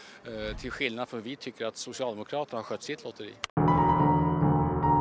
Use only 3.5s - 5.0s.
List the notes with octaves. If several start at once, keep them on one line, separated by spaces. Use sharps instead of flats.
E1 D2 D3
B5
A#5
B5
E1 D2 D3 A#5
E1 D2 D3
D3 A#5